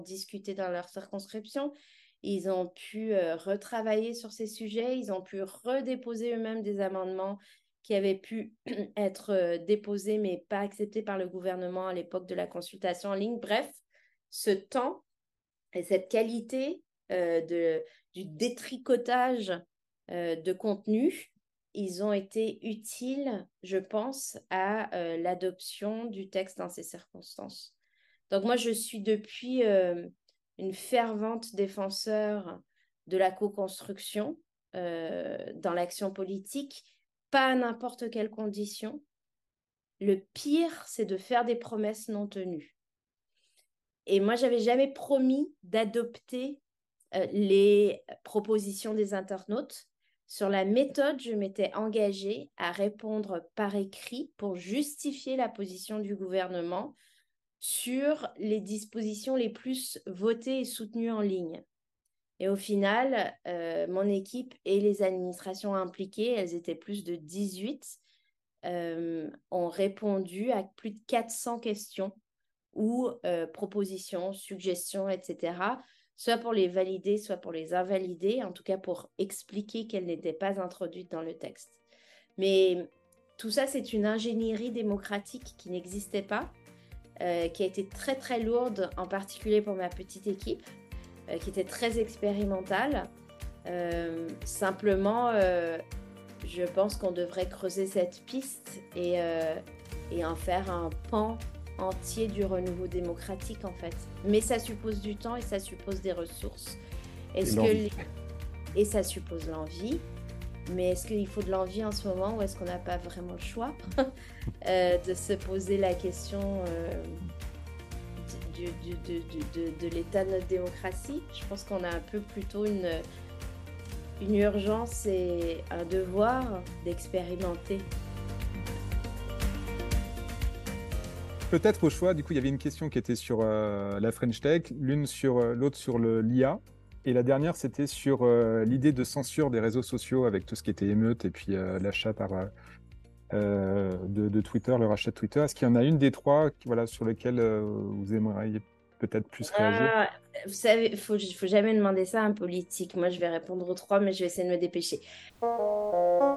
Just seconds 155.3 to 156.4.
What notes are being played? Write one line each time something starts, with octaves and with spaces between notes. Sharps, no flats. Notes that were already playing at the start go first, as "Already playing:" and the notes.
A#3
G#3
F3
C#4